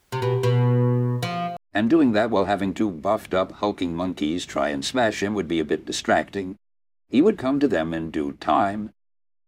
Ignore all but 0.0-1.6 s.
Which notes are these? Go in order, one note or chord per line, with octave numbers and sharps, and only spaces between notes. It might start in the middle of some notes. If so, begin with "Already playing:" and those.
C3
B2
B2
F3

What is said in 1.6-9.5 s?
and doing that while having two buffed up, hulking monkeys try and smash him would be a bit distracting. He would come to them in due time.